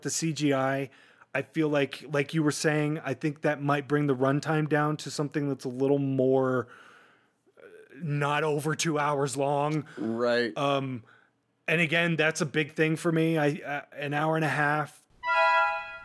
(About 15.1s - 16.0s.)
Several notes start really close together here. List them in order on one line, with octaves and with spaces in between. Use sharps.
B5 E5 F6 G#5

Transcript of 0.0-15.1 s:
the CGI, I feel like, like you were saying, I think that might bring the runtime down to something that's a little more uh, not over two hours long. right. Um, And again, that's a big thing for me. I uh, an hour and a half